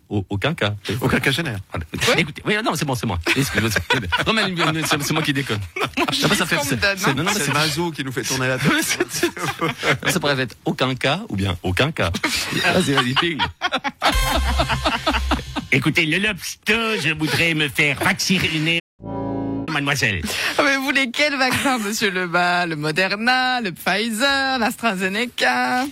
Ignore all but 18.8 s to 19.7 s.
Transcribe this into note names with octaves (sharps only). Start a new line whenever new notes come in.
A1 C#3 G3